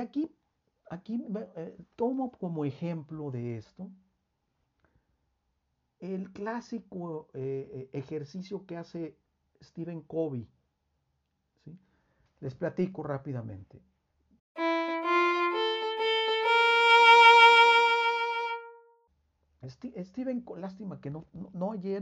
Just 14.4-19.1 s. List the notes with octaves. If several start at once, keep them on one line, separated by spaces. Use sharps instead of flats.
E4
F4
A4
A4
A#4